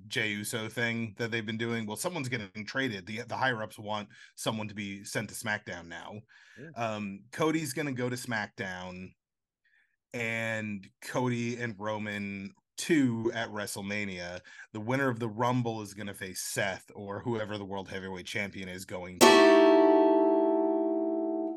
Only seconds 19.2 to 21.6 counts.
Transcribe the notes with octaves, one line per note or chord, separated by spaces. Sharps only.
A3 D#4 E4 F#4 G4 A4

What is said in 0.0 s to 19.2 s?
Jey Uso thing that they've been doing. Well, someone's getting traded. The the higher ups want someone to be sent to SmackDown now. Yeah. Um, Cody's going to go to SmackDown, and Cody and Roman two at WrestleMania. The winner of the Rumble is going to face Seth or whoever the World Heavyweight Champion is going